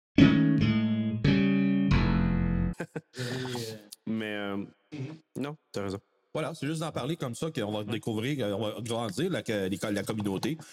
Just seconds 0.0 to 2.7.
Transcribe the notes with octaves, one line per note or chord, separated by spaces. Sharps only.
D#3 G#3 A3 C#4
A2 G#3
C#3 G3
F1 E2